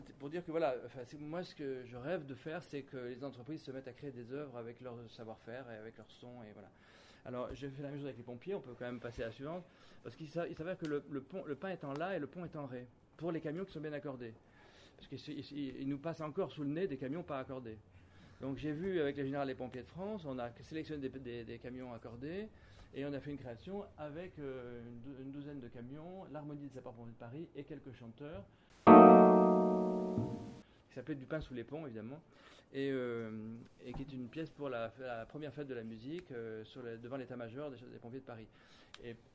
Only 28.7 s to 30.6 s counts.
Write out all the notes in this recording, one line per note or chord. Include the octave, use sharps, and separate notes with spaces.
F#3 A3 A#3 D#4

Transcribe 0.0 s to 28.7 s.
pour dire que voilà, moi ce que je rêve de faire, c'est que les entreprises se mettent à créer des œuvres avec leur savoir-faire et avec leur son et voilà. Alors j'ai fait la même chose avec les pompiers, on peut quand même passer à la suivante, parce qu'il s'avère que le, le, pont, le pain est en la et le pont est en ré, pour les camions qui sont bien accordés. Parce qu'il nous passe encore sous le nez des camions pas accordés. Donc j'ai vu avec les générales des pompiers de France, on a sélectionné des, camions accordés et on a fait une création avec euh, une, douzaine de camions, l'harmonie des sapeurs-pompiers de Paris et quelques chanteurs